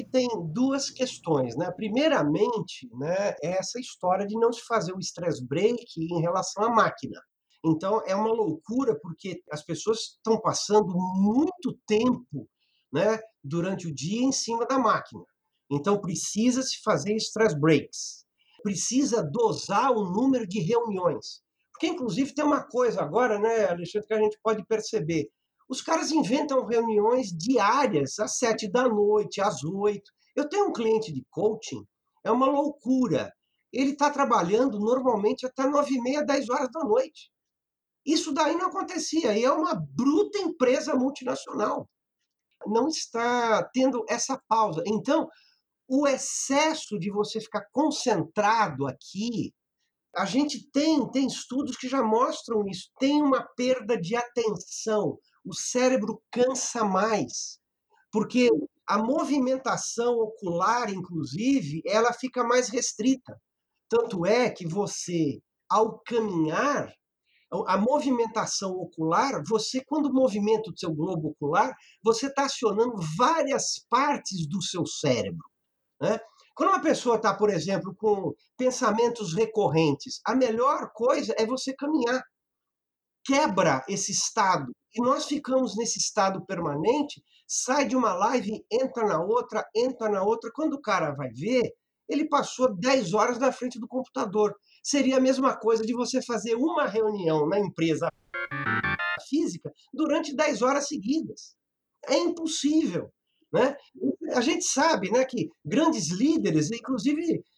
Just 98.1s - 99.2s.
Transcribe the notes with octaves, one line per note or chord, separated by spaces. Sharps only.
F4 C5 C#5
C#3 D4
A2 G3 A#3 E4 F#4
F2 D3 G3 A5 C#6 D6
D#5 F5 A5 C6